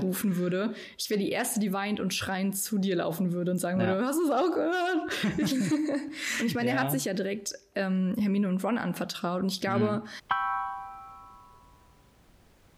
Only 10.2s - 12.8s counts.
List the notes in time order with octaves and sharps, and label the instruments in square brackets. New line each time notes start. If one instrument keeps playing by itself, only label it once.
[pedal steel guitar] G5 B5 C#6 E6 G6